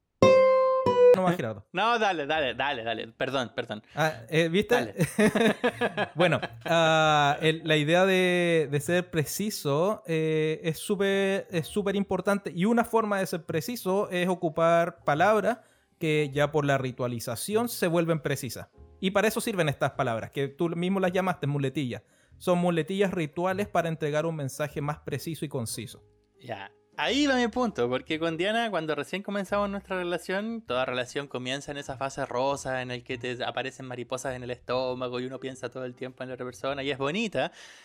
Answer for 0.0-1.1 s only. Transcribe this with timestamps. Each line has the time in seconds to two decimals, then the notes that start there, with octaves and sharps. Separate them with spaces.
0.22 C5
0.86 B4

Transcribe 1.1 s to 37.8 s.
nomás, Gerardo. No, dale, dale, dale, dale. Perdón, perdón. Ah, eh, ¿Viste? bueno, ah, la idea de, de ser preciso eh, es súper es importante. Y una forma de ser preciso es ocupar palabras que ya por la ritualización se vuelven precisas. Y para eso sirven estas palabras, que tú mismo las llamaste muletillas son muletillas rituales para entregar un mensaje más preciso y conciso. Ya, Ahí va mi punto, porque con Diana, cuando recién comenzamos nuestra relación, toda relación comienza en esa fase rosa en el que te aparecen mariposas en el estómago y uno piensa todo el tiempo en la otra persona y es bonita,